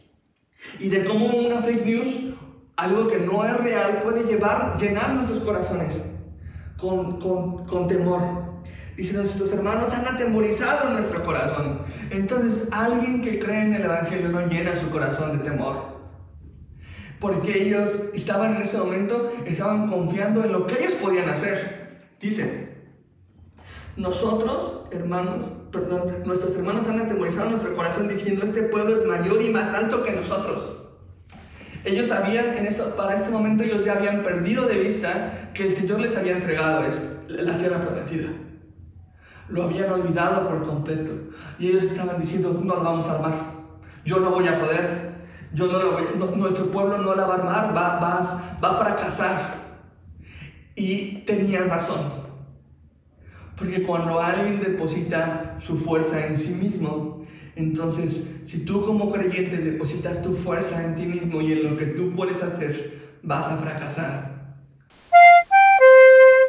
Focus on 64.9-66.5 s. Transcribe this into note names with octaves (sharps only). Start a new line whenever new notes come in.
F5
G5
C5